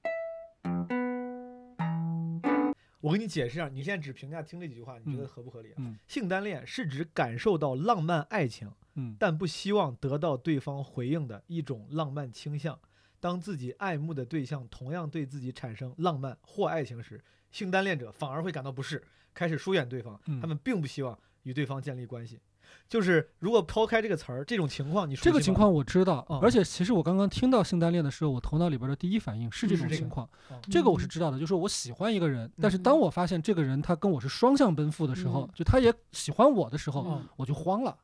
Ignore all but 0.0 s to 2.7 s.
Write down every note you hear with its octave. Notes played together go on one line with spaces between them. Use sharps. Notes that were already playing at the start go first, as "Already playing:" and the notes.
E5
F2
B3
E3 A#5
B3 C#4 D4 A4 B4